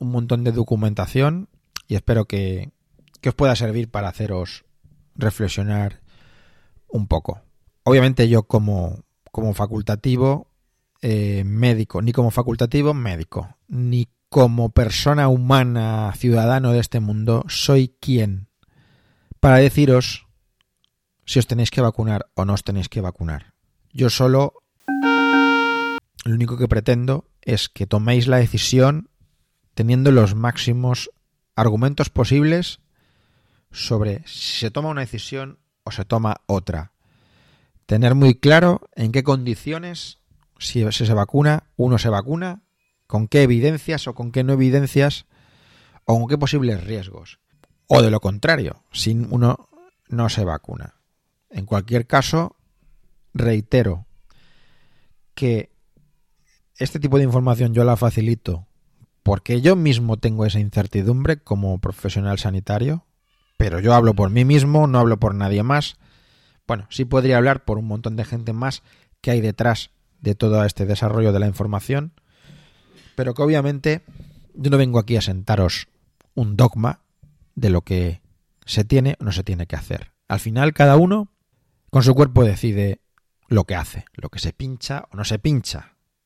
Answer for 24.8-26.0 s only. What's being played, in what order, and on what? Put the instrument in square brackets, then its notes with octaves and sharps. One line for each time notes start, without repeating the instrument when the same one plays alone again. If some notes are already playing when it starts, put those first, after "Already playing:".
[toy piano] C#4
[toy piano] C#4 [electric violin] A#4
[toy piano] C#4
C#4